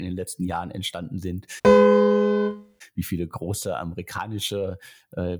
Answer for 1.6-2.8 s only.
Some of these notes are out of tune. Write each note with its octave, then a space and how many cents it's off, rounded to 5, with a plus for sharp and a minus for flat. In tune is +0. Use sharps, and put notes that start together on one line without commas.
G#3 +0 B4 +35